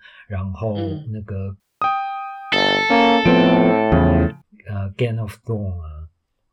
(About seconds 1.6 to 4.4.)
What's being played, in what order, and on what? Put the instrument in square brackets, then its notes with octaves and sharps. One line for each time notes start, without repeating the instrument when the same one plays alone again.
[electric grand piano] G5 D#6
[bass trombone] G1 [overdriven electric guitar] A4
[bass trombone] A#3 [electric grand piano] C#4
[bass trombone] A2 [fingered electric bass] F3 B3 [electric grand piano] C4 D7
[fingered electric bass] E2 [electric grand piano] C#3 F3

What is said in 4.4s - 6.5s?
呃《Game of Thrones》啊，